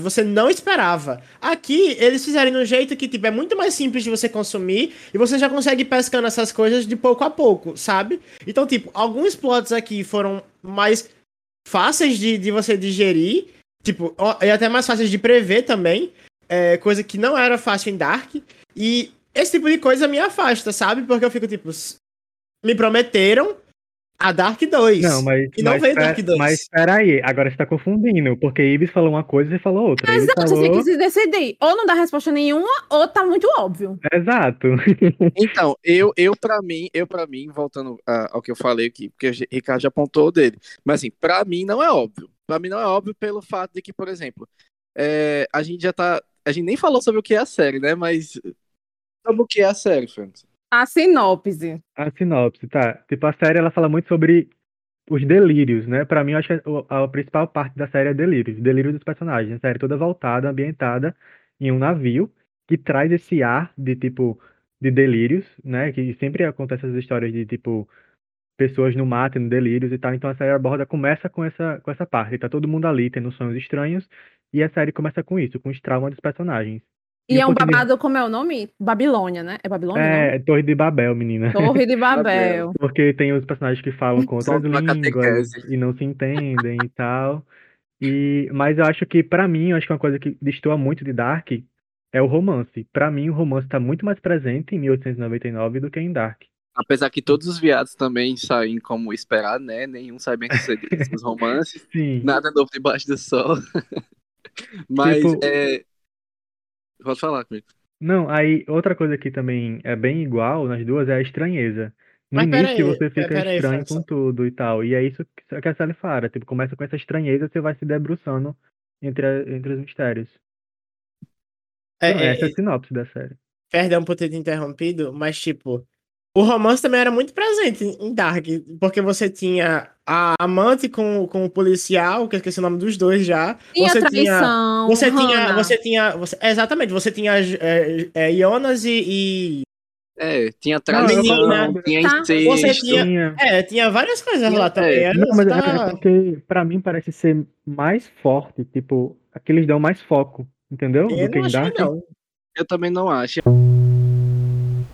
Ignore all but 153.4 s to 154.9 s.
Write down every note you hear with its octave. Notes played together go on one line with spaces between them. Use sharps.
B2